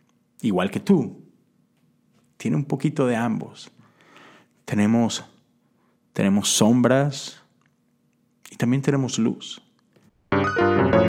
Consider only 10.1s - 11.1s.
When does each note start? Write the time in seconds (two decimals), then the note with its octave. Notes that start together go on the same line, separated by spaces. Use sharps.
10.32 G2 C#3 G4
10.44 D#6 F#6
10.56 G2 F4 A#4
10.76 A1 F#2 C3 G3
10.93 F#2 A2 F3 C#5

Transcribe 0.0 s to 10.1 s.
igual que tú. Tiene un poquito de ambos. Tenemos, tenemos sombras y también tenemos luz.